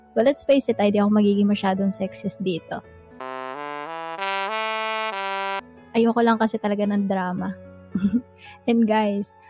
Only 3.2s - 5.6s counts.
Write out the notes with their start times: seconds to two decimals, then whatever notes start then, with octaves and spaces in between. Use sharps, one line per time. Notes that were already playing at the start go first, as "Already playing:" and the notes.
Already playing: C3
3.55 D3
3.86 E3
4.18 G3
4.49 A3
5.12 G3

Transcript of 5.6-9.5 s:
Ayoko lang kasi talaga ng drama. and guys,